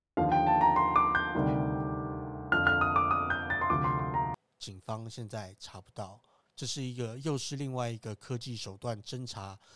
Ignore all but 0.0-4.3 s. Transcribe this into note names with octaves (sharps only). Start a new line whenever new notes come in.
D#2 D3 F3 F5
G5
A5
A#5
C6
D6
G6
D2 C3 D#3 G3
F2 D3 F3 F6
F6
D#6
D6
D#6
G6
A6
C6
D2 C3 F3 D6
C6
C6
A#5